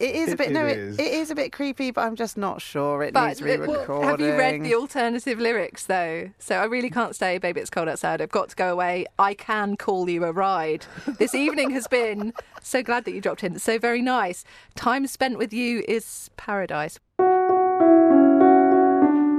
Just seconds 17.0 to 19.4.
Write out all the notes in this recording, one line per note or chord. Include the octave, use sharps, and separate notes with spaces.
F#4
F#4
E4
C#4
F#4
F#4
D4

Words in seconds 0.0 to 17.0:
It is a bit. it no, it, is. it is a bit creepy, but I'm just not sure. It But needs re-recording. have you read the alternative lyrics though? So I really can't stay, baby. It's cold outside. I've got to go away. I can call you a ride. This evening has been so glad that you dropped in. So very nice. Time spent with you is paradise.